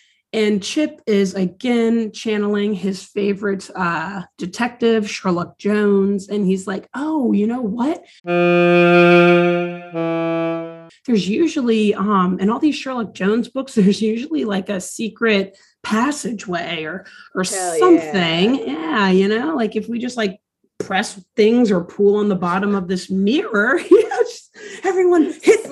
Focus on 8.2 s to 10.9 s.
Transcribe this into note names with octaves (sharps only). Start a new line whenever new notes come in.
F3
E3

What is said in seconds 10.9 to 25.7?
There's usually, um, in all these Sherlock Jones books, there's usually like a secret passageway or or Hell something. yeah. Yeah. you know, like if we just like press things or pull on the bottom of this mirror, you know, everyone hit things.